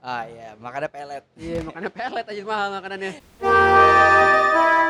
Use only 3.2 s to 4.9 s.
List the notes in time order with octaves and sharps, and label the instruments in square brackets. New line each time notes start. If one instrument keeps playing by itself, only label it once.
[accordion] F2 G4 [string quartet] A#3
[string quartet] D#5 A6
[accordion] E4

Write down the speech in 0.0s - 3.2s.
Ah iya, makanya pelet. Iya, makannya pelet aja mahal makanannya.